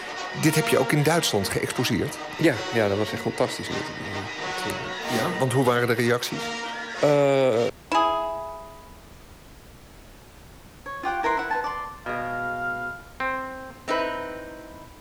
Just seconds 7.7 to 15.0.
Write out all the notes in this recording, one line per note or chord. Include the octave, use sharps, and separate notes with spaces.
E4 G#4
C#5
F4 G4 F#5 G5
E4 A#4 B4 C6
E4 B4 F#5
B4 G#5 A5
D5 C6
B2 G#3 F5
C4
C4 D#4 E4 B4